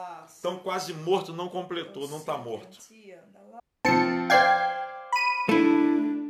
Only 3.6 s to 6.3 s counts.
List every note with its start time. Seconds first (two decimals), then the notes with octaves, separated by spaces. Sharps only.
3.85 F3 C4 A5 C#7
4.30 C5 D5 F5 G5 G#6 C7
5.12 B5 D#7
5.49 A3 D4 E4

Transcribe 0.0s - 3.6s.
Então, quase morto não completou, não está morto.